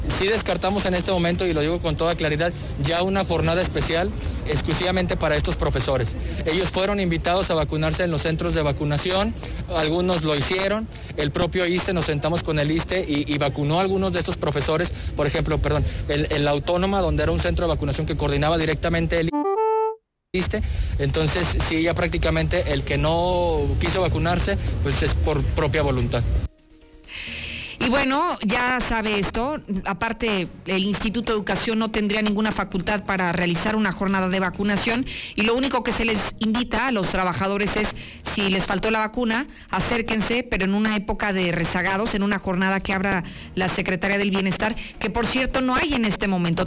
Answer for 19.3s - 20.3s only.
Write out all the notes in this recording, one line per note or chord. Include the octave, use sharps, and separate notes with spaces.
D4
G4
A4